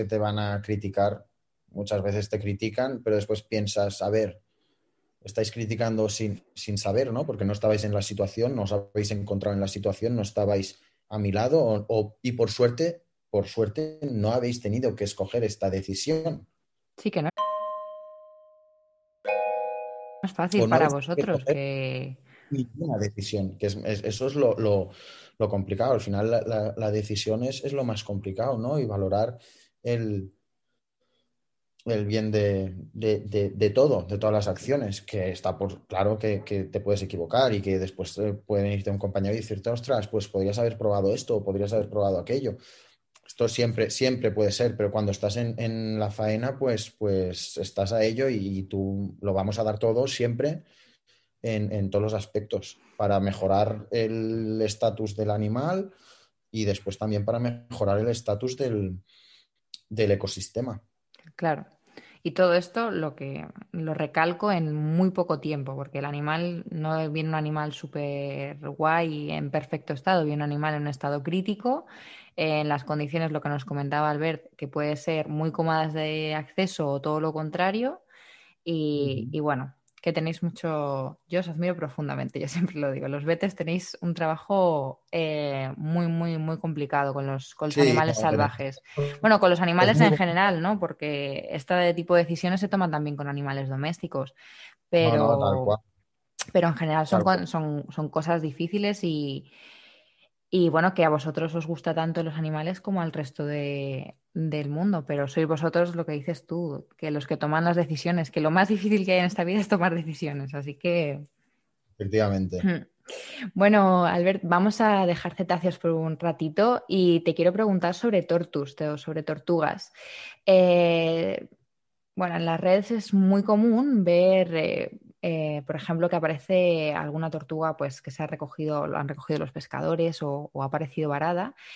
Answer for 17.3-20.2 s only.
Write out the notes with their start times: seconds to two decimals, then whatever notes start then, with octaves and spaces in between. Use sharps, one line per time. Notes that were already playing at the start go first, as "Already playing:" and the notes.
17.37 D#5 C6
19.25 B4 C5 D#5 F#5 G#5